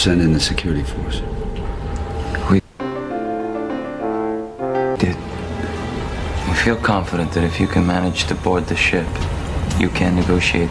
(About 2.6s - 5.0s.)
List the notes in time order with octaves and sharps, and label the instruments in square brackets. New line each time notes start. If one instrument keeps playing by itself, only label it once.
[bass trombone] C3 [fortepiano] C4
[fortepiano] D4
[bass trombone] A2 [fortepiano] F4
[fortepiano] F4
F4
D4
C4
D4
[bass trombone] A2 [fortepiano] F4
[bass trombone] C3 [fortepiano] F4
[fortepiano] G4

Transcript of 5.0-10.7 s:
did. We feel confident that if you can manage to board the ship, you can negotiate